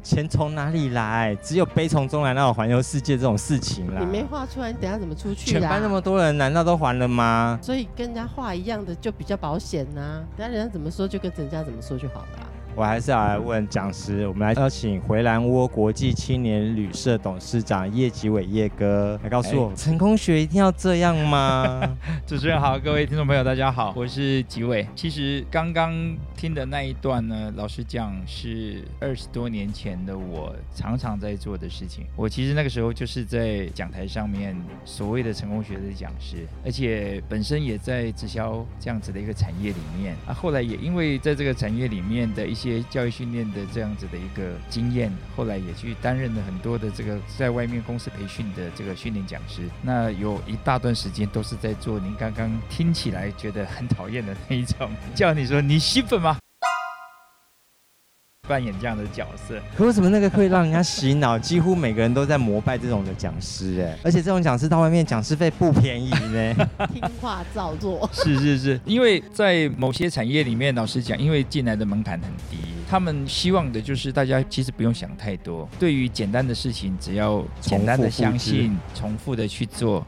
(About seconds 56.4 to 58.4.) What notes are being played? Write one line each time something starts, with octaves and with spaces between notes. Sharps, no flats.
F5 F#5 B5 C6 D#6 F6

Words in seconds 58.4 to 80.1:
扮演这样的角色。可为什么那个会让人家洗脑？几乎每个人都在膜拜这种的讲师，哎，而且这种讲师到外面讲师费不便宜呢。听话照做。是是是，因为在某些产业里面，老实讲，因为进来的门槛很低，他们希望的就是大家。其实不用想太多，对于简单的事情，只要简单的相信，重复的去做。